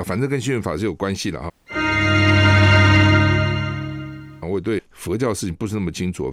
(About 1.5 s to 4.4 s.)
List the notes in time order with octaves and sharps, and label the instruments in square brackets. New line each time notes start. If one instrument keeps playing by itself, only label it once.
[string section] C#2 G2 D#4 F4 F6 C7